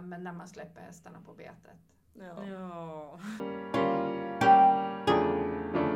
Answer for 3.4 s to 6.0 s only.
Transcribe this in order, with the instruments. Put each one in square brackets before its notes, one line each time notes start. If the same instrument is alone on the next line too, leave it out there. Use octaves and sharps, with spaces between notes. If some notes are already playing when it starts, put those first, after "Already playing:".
Already playing: [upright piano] G3 A#3 C#4
[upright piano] G3 A#3 C#4 [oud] F4
[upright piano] G3 A#3 C#4 [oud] G4
[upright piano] E2 C#3 F3 A3 D4 [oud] G#4
[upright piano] C#3 F3 A3 D4